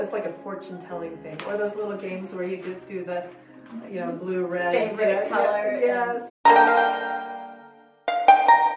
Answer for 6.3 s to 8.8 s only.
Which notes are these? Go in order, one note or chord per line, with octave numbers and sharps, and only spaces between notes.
D3 G3 A#3 A#5
G5
F5
G5
F5
G5
A#5